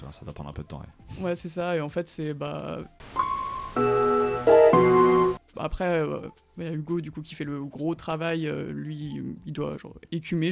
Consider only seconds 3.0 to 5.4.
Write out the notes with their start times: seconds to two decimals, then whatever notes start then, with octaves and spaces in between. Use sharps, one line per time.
3.16 C6 C#6
3.76 B2 G#4 E6
4.47 E4 G#4 A#4 D#5 A5
4.73 F2 B2 B3 F#4 C6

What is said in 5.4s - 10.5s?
après, euh, il y a Hugo du coup qui fait le gros travail. euh, lui, il doit genre écumer.